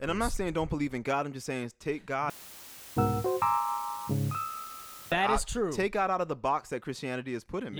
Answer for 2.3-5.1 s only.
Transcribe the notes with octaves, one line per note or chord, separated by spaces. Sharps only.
C2 G#2 B2 A#4 F#5 E6
F#4 C5
G#5 A#5 C6 D6 E6
G#2 C#3
D#6 E6